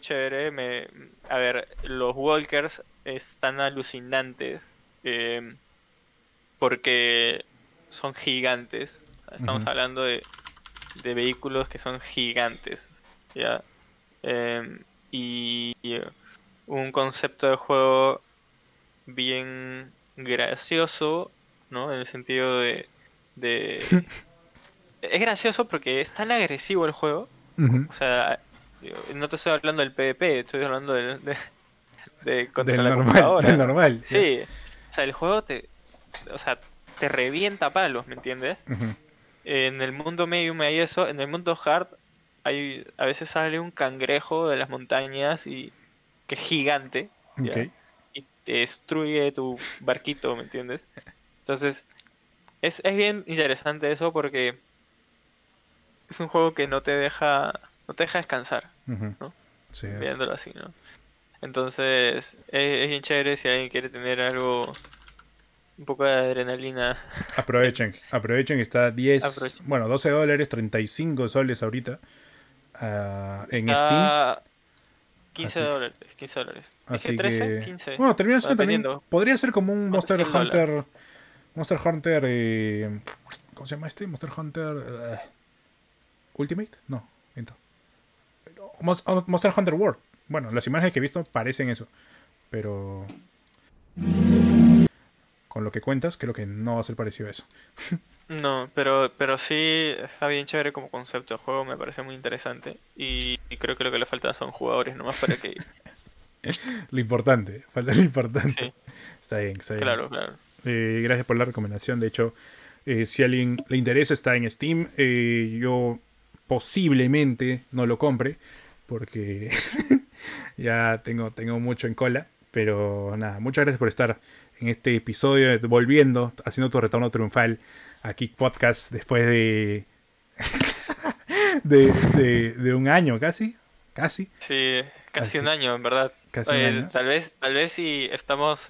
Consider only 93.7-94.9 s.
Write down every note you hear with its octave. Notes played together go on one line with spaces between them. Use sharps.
F2 E3 G3 A#3